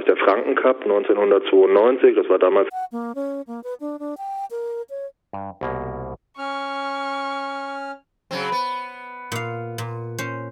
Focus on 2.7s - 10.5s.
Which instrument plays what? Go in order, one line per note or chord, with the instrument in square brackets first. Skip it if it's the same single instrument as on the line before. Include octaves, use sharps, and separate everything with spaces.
[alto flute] F#5
A#3
C#4
A#3
B4
D4
D4
G5
A#4
C#5
[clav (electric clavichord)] G2
C2 B2 A#3
[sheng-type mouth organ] C#4 F6 [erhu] C#6
[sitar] C#3 F#3 C4
B3
[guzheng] A#2 F5
A#2
C#4 C5